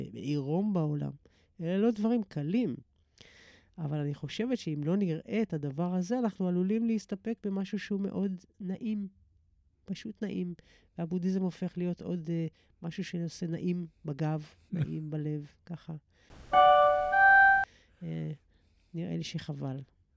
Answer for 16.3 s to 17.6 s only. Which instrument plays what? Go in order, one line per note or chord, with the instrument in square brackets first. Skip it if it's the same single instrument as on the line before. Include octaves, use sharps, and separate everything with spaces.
[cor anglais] D5 [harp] F#5
[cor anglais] G5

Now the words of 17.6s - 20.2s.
Uh, נראה לי שחבל.